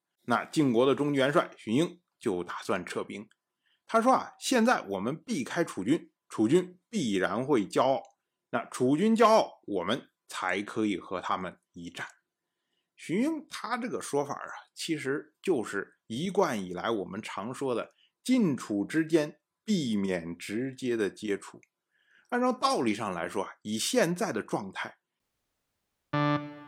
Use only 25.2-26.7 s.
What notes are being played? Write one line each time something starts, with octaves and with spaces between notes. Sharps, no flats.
D3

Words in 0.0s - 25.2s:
那晋国的中军元帅荀英就打算撤兵。他说啊，现在我们避开楚军，楚军必然会骄傲。那楚军骄傲，我们才可以和他们一战。荀英他这个说法啊，其实就是一贯以来我们常说的晋楚之间避免直接的接触。按照道理上来说啊，以现在的状态，